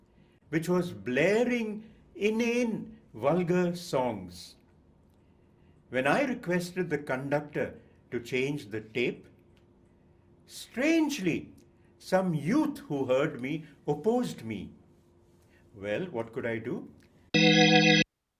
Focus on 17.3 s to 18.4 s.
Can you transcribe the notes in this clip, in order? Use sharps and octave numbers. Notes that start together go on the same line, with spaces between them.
E3 G#3 D#4 B4 F#5